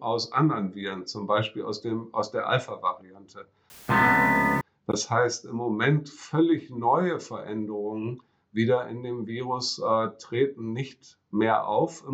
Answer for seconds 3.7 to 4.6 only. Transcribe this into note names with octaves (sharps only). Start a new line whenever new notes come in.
C#2 C3 F3 G#3 A3 B3